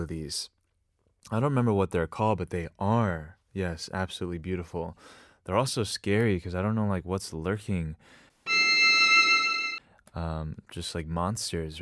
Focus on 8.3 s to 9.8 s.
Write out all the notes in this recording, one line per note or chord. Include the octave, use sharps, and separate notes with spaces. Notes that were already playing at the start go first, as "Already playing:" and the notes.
E6 C7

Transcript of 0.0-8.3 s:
of these. I don't remember what they're called, but they are, yes, absolutely beautiful. They're also scary because I don't know like what's lurking,